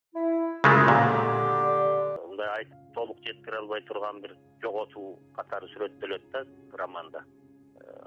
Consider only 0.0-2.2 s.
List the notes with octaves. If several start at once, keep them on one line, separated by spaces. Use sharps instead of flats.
E4
F#2 C#3 G#3 A3 F4
A#2 D3 G4